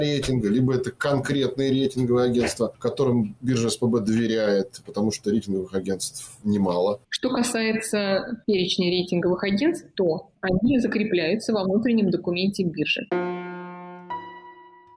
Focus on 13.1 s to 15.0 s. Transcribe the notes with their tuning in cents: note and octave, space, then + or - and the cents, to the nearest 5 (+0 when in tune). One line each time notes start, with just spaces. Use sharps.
F3 +30
B5 -25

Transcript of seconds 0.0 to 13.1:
рейтинга, либо это конкретные рейтинговые агентства, которым биржа СПБ доверяет, потому что рейтинговых агентств немало. Что касается перечня рейтинговых агентств, то они закрепляются во внутреннем документе биржи,